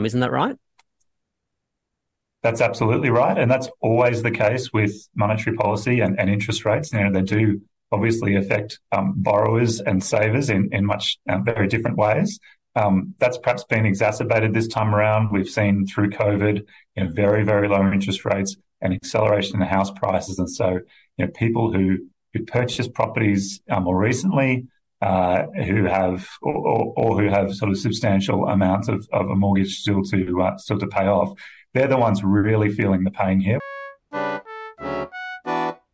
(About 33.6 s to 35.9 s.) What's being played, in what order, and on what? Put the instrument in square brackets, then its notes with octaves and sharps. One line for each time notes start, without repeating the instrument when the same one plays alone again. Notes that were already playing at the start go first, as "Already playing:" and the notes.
Already playing: [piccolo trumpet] C#5
[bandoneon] C#3 G3 D4 [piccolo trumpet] B4
[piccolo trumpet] A4
[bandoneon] D2 C#3 F#3 C#4 [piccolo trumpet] E5
[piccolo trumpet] F#5
[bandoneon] E3 B3 D4 F#4 B4 [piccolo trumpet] D5